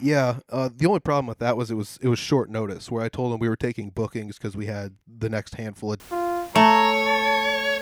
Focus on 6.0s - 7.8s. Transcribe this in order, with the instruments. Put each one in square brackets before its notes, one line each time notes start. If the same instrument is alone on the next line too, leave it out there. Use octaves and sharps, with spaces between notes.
[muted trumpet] F4
[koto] A3 [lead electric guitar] C#5 [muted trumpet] A#5
[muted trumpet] A5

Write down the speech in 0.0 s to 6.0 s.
Yeah, uh, the only problem with that was it was it was short notice. Where I told them we were taking bookings because we had the next handful of